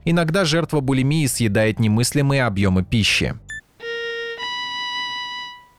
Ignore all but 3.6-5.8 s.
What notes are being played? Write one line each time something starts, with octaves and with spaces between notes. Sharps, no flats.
A#4
B5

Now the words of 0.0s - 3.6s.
Иногда жертва булимии съедает немыслимые объемы пищи.